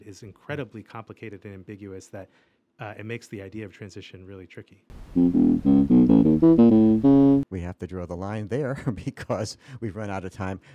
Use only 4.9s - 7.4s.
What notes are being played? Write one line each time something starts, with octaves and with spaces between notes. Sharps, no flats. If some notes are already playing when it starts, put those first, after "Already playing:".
F2
E1
C#2
B1
A1
D#2
E3
A#2
A2
C#3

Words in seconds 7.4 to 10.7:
We have to draw the line there because we've run out of time.